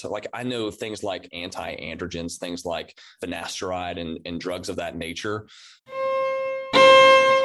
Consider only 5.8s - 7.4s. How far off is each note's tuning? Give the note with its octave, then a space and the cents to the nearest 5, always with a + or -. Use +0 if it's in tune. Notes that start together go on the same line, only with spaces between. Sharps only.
C5 +30
C5 +25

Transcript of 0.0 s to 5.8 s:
Like I know things like anti-androgens, things like finasteride and, and drugs of that nature.